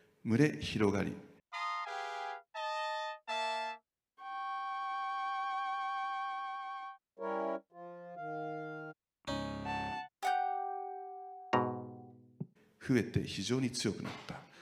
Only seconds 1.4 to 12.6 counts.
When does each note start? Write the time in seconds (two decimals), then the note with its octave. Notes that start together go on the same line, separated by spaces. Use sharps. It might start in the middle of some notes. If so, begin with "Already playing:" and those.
1.52 F5 A5 A#5 C6 D#6
1.86 G4 G#4 B4 F5 G5 G#5
2.55 D#5 A5
3.28 A#3 E5 A5
4.22 G5 C#6
7.19 G3 C#4 E4 A#4 C#5
7.72 F3 F4
8.16 D#3 F5
9.27 C#2 G#2 C#4 D#4
9.64 F#5 A5
10.23 G4 F#5 G6
11.53 G#2 B2 A#5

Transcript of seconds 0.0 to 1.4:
群れ広がり